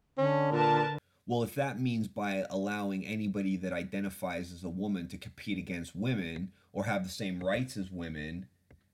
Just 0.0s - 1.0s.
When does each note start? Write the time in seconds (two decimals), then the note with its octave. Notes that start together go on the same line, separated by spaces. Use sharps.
0.18 D3 C#4
0.52 A#2 A#4 B4 A5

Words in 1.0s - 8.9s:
well, if that means by allowing anybody that identifies as a woman to compete against women or have the same rights as women,